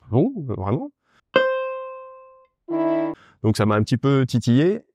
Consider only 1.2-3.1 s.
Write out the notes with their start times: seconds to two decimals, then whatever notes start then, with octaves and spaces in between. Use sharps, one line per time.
1.36 C5
2.69 D#3 D4 E4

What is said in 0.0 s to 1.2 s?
Bon, vraiment?